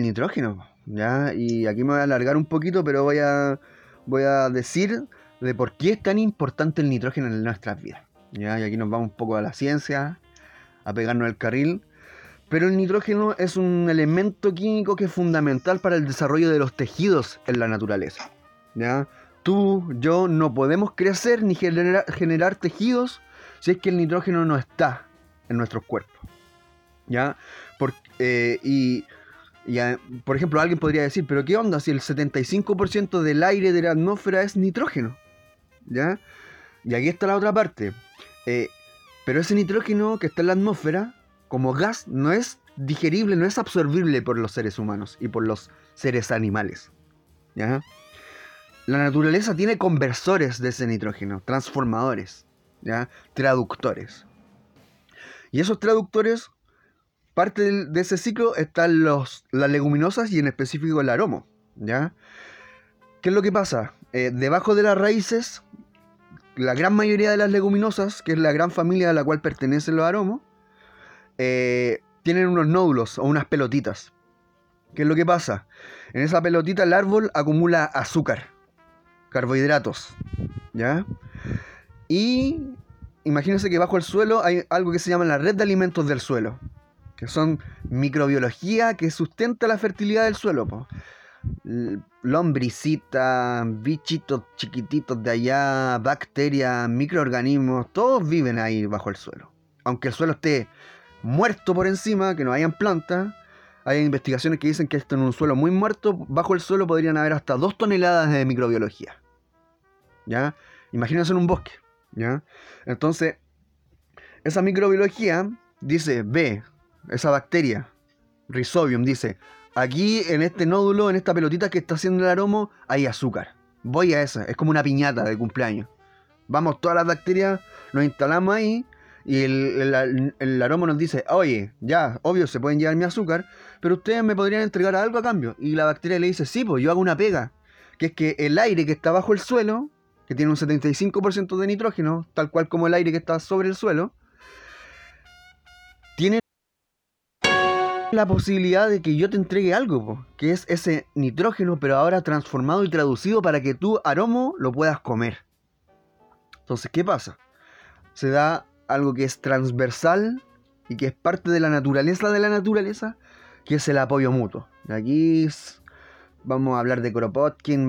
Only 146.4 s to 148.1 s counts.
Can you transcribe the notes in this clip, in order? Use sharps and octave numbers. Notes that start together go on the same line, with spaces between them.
F#4 C#5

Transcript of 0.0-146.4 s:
nitrógeno? ¿ya? Y aquí me voy a alargar un poquito, pero voy a, voy a decir de por qué es tan importante el nitrógeno en nuestras vidas. ¿ya? Y aquí nos vamos un poco a la ciencia, a pegarnos el carril. Pero el nitrógeno es un elemento químico que es fundamental para el desarrollo de los tejidos en la naturaleza. ¿ya? Tú, yo no podemos crecer ni generar, tejidos si es que el nitrógeno no está en nuestros cuerpos. ¿ya? Eh, y por ejemplo, alguien podría decir, pero ¿qué onda si el 75% del aire de la atmósfera es nitrógeno? ¿Ya? Y aquí está la otra parte. Eh, pero ese nitrógeno que está en la atmósfera, como gas, no es digerible, no es absorbible por los seres humanos y por los seres animales. La naturaleza tiene conversores de ese nitrógeno, transformadores, traductores. Y esos traductores parte de ese ciclo están los, las leguminosas y en específico el aromo. ¿Qué es lo que pasa? Eh, debajo de las raíces, la gran mayoría de las leguminosas, que es la gran familia a la cual pertenecen los aromos, eh, tienen unos nódulos o unas pelotitas. ¿Qué es lo que pasa? En esa pelotita el árbol acumula azúcar, carbohidratos, ¿ya? Y imagínense que bajo el suelo hay algo que se llama la red de alimentos del suelo que son microbiología que sustenta la fertilidad del suelo. Lombricita, bichitos chiquititos de allá, bacterias, microorganismos, todos viven ahí bajo el suelo. Aunque el suelo esté muerto por encima, que no hayan plantas, hay investigaciones que dicen que esto en un suelo muy muerto, bajo el suelo podrían haber hasta dos toneladas de microbiología. ¿Ya? Imagínense en un bosque. ¿Ya? Entonces, esa microbiología dice, ve, esa bacteria, Rhizobium, dice, aquí en este nódulo, en esta pelotita que está haciendo el aroma, hay azúcar. Voy a esa, es como una piñata de cumpleaños. Vamos todas las bacterias, nos instalamos ahí y el, aroma nos dice, oye, ya, obvio, se pueden llevar mi azúcar, pero ustedes me podrían entregar algo a cambio. Y la bacteria le dice, sí, pues yo hago una pega, que es que el aire que está bajo el suelo, que tiene un 75% de nitrógeno, tal cual como el aire que está sobre el suelo, tiene